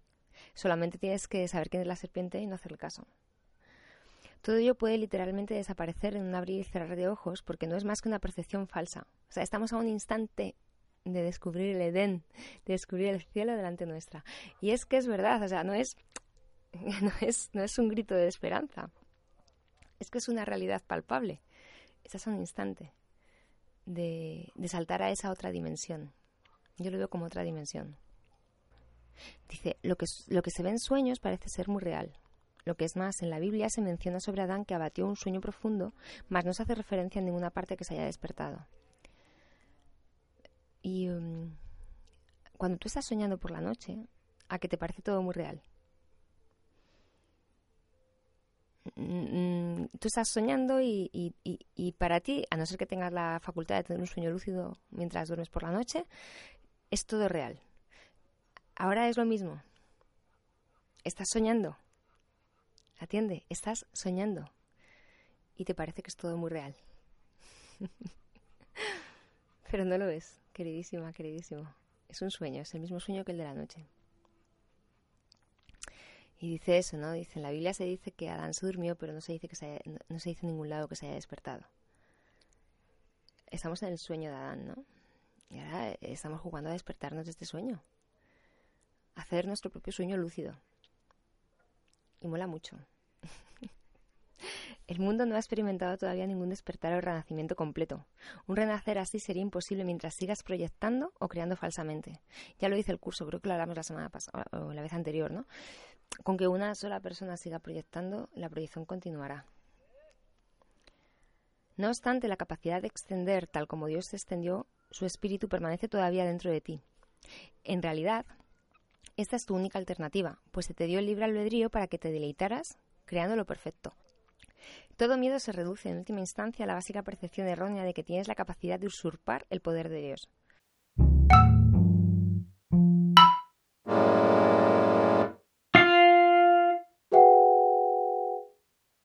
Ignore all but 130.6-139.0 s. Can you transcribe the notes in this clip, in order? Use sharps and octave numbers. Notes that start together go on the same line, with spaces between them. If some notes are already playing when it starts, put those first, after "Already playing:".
C#2 C3 E3
D#2 A2 F#5 E6
G2 F3
F3
B5 E6
F#2 A2 G3 G#3 A#3
F4 F5
F#4 G#4 B4 E5 F#5 G5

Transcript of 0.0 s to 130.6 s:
Solamente tienes que saber quién es la serpiente y no hacerle caso. Todo ello puede literalmente desaparecer en un abrir y cerrar de ojos porque no es más que una percepción falsa. O sea, estamos a un instante de descubrir el Edén, de descubrir el cielo delante nuestra. Y es que es verdad, o sea, no es, no es, no es un grito de esperanza. Es que es una realidad palpable. Estás a un instante de, de saltar a esa otra dimensión. Yo lo veo como otra dimensión. Dice, lo que, lo que se ve en sueños parece ser muy real. Lo que es más, en la Biblia se menciona sobre Adán que abatió un sueño profundo, mas no se hace referencia en ninguna parte que se haya despertado. Y um, cuando tú estás soñando por la noche, a que te parece todo muy real. Mm, mm, tú estás soñando y, y, para ti, a no ser que tengas la facultad de tener un sueño lúcido mientras duermes por la noche, es todo real. Ahora es lo mismo. Estás soñando. Atiende, estás soñando. Y te parece que es todo muy real. Pero no lo es, queridísima, queridísimo. Es un sueño, es el mismo sueño que el de la noche. Y dice eso, ¿no? Dice, en la Biblia se dice que Adán se durmió, pero no se dice que se no, se dice en ningún lado que se haya despertado. Estamos en el sueño de Adán, ¿no? Y ahora estamos jugando a despertarnos de este sueño. Hacer nuestro propio sueño lúcido. Y mola mucho. El mundo no ha experimentado todavía ningún despertar o renacimiento completo. Un renacer así sería imposible mientras sigas proyectando o creando falsamente. Ya lo dice el curso, creo que lo hablamos la semana pasada o la vez anterior, ¿no? Con que una sola persona siga proyectando, la proyección continuará. No obstante, la capacidad de extender tal como Dios se extendió, su espíritu permanece todavía dentro de ti. En realidad, esta es tu única alternativa, pues se te dio el libre albedrío para que te deleitaras creando lo perfecto. Todo miedo se reduce en última instancia a la básica percepción errónea de que tienes la capacidad de usurpar el poder de Dios.